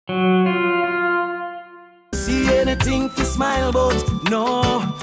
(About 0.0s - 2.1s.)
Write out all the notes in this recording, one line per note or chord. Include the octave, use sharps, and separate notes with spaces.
F#3
F4
F4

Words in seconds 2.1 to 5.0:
see anything to smile about? No.